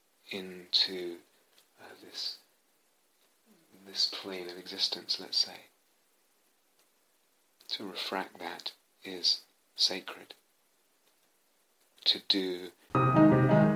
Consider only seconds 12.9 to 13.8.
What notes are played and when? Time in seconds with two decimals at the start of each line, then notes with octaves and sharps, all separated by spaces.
12.95 C3 D#6
13.14 D#3 G#3 D#4
13.32 C3
13.49 D#3 G#3 D#4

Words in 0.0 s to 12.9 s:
into uh, this this plane of existence, let's say. To refract that is sacred. To do